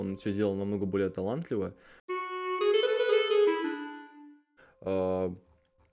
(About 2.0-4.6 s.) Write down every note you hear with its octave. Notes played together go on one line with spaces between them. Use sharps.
F#4
G#4
A4
B4
A4
B4
G#4
A4
G#4
E4
D4